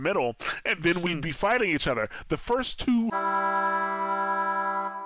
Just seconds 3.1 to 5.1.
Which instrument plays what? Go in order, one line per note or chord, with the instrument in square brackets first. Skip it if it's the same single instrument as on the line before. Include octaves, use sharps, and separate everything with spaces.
[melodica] G3 E4